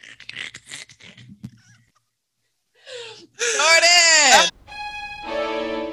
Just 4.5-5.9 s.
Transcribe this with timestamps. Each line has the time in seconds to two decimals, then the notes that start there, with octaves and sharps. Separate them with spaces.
4.68 G#5
5.24 A#3 D#4 E4 A4 C#5 D5